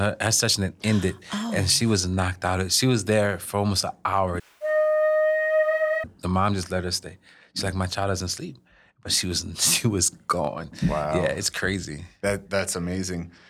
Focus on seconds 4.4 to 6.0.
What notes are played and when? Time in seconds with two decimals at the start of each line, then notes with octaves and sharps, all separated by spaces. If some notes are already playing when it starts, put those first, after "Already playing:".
4.62 D#5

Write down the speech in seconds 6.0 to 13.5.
The mom just let her stay. She's like, "My child doesn't sleep," but she was she was gone. Wow. Yeah, it's crazy. That that's amazing.